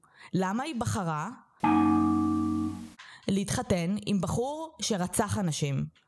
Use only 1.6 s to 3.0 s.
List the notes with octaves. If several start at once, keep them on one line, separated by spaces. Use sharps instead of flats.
F#2 A#3 D#4 G#5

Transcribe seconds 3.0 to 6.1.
להתחתן עם בחור שרצח אנשים